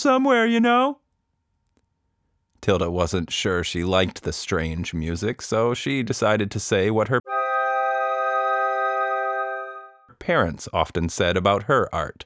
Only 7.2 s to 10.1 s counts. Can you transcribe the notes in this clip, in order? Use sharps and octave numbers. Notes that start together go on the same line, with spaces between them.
G4 C5 E5 G5 D#6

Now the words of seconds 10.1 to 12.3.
parents often said about her art.